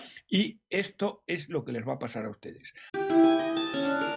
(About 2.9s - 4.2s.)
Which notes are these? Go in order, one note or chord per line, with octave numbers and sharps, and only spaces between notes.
G4
E4
G#5
D#5
A5
C#4
D4
A#4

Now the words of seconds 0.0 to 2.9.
Y esto es lo que les va a pasar a ustedes.